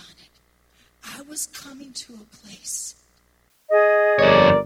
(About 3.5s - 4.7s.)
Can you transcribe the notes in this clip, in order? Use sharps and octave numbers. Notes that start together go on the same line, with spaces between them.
G#4 D#5
G1 F2 A#4 C#5 D5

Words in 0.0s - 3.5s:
on it? I was coming to a place,